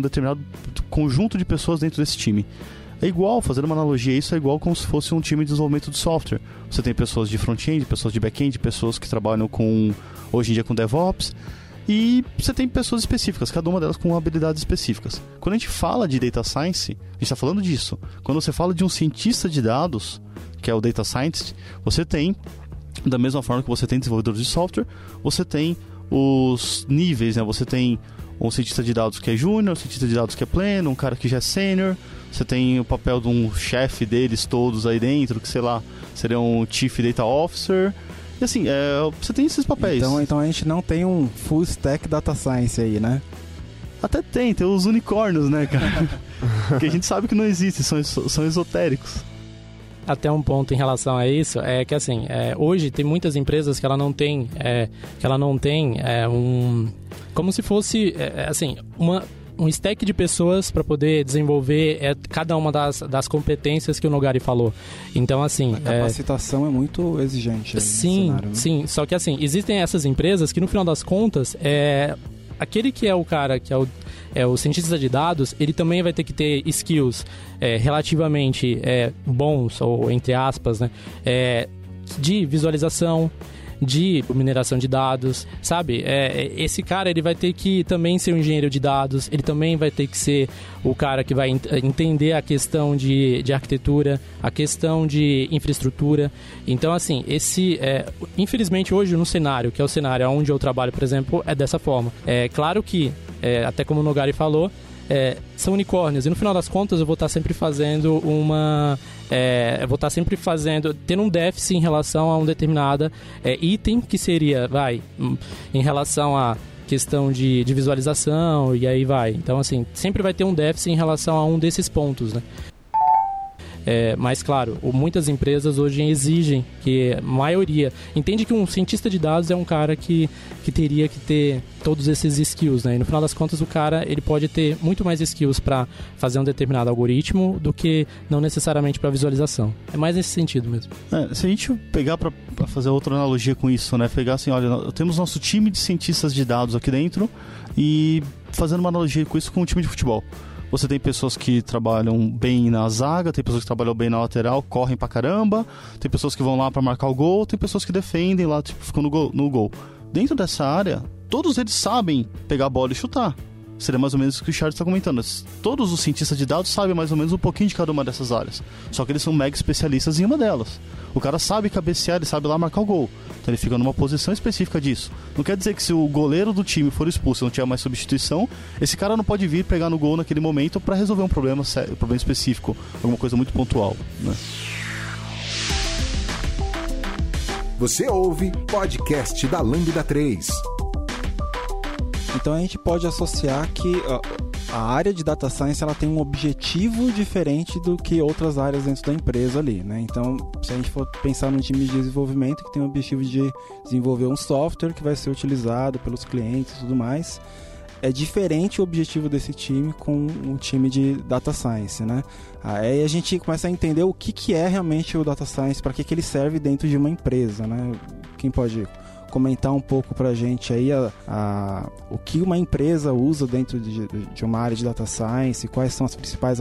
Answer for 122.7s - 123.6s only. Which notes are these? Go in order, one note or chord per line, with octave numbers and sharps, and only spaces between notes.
A5
F#5
A5
G5